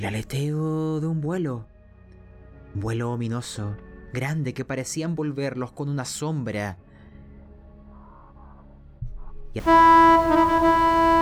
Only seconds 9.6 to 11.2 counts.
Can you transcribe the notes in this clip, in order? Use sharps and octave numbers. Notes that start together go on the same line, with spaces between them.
E4
D#4
E4
E4
E4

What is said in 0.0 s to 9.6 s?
aleteo de un vuelo, un vuelo ominoso, grande que parecía envolverlos con una sombra. Y